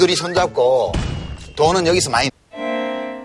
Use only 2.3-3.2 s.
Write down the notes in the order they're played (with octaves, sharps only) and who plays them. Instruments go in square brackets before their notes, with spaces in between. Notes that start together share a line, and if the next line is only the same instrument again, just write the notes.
[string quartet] A#3 C4 D4 E5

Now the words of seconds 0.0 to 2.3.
둘이 손잡고 돈은 여기서 많이